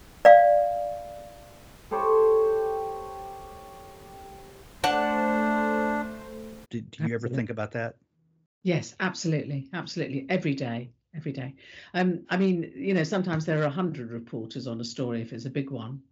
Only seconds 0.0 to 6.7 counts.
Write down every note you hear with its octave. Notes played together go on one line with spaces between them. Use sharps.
D5 F5
G4 A4 C5 C#5
A3 D4 C5 D5 F#5 A5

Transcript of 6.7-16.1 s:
Do, do you ever think about that? Yes, absolutely, absolutely. Every day, every day. Um, I mean, you know, sometimes there are a hundred reporters on a story if it's a big one.